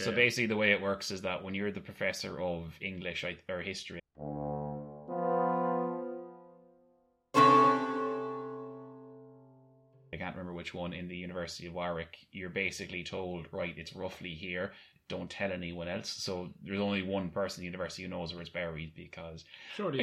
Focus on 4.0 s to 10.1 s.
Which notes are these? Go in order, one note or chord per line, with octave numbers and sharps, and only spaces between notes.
D2
F3 B3
C3 E3 C#4 A4 C5 C#5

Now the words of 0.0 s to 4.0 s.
Yeah, So yeah. basically, the way it works is that when you're the professor of English or history,